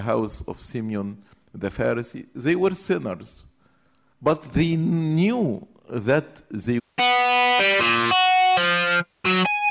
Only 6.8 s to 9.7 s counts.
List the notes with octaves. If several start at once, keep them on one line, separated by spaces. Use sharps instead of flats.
B3
G3
A#2
F#4
F3
F#3
G#5